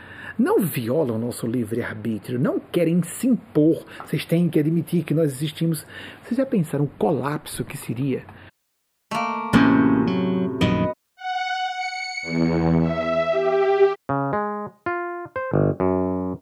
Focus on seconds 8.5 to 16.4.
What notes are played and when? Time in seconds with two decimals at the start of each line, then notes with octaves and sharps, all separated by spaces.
9.11 A3 A#3
9.53 A1 F#2 A2 C3 A#3 C#4
10.07 F#3
10.61 A#1 F#2 D#3 B3 D#5
11.16 F#5
11.68 C#7
12.22 E2
12.80 E5
13.31 G4
14.09 C#3
14.33 G#3
14.86 F4
15.36 C5
15.54 G1
15.80 F#2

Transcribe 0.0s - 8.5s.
não violam o nosso livre-arbítrio, não querem se impor. Vocês têm que admitir que nós existimos. Vocês já pensaram o colapso que seria